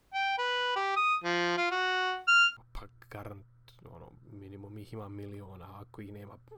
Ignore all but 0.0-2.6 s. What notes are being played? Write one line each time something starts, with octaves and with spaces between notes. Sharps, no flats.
G5
B4
G4
D#6
F3
F4
F#4
F6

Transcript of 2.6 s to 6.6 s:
pa garant ono minimum ih ima miliona ako ih nema